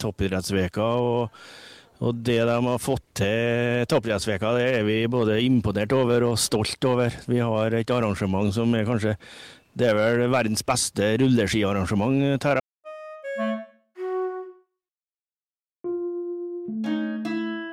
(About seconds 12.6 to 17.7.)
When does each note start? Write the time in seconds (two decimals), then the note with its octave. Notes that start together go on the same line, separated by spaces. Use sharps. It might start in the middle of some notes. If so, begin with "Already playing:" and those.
12.85 D#5
13.24 C#5
13.38 A3
13.97 F#4
15.84 F4
16.68 A3
16.84 C#4 D#4
17.25 E4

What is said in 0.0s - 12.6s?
toppidrettsveka. og, og det de har fått til toppidrettsveka, det er vi både imponert over og stolt over. Vi har et arrangement som er kanskje det er vel verdens beste rulleskiarrangement, tør